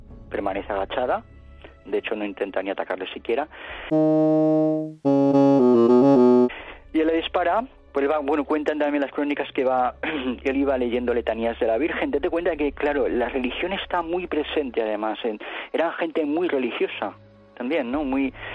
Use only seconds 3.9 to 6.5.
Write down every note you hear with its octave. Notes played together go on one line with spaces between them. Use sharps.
D#3
C#3
C#3
B2
A#2
B2
C#3
B2